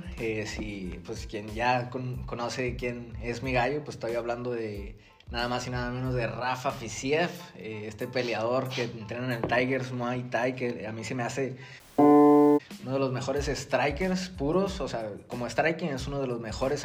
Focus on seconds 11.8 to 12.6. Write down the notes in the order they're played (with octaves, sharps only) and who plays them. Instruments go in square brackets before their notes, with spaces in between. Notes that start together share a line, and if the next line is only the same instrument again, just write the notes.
[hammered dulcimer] D3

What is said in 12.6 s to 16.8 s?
uno de los mejores strikers puros, o sea, como striking es uno de los mejores